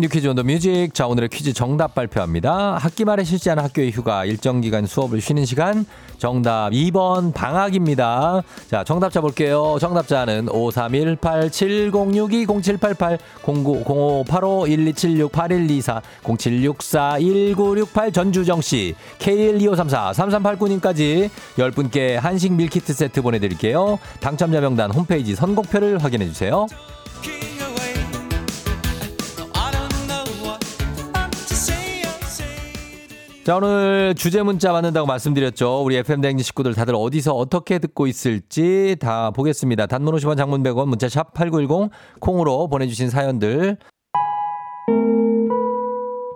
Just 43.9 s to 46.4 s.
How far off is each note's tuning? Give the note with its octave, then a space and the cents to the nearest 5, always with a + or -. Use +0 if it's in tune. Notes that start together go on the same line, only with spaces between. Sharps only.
G#5 -5 B5 +0
A3 -5 C4 -45 A#4 -25
B4 +0 B5 -15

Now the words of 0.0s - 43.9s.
You Quiz on the Music. 자, 오늘의 퀴즈 정답 발표합니다. 학기 말에 실시하는 학교의 휴가, 일정 기간 수업을 쉬는 시간. 정답 2번 방학입니다. 자, 정답자 볼게요. 정답자는 5318-7062-0788, 090585-1276-8124, 0764-1968 전주정씨, K12534-3389님까지 10분께 한식 밀키트 세트 보내드릴게요. 당첨자 명단 홈페이지 선곡표를 확인해주세요. 자, 오늘 주제 문자 받는다고 말씀드렸죠. 우리 FM대행진 식구들 다들 어디서 어떻게 듣고 있을지 다 보겠습니다. 단문 50원 장문 100원 문자 샵8910 콩으로 보내주신 사연들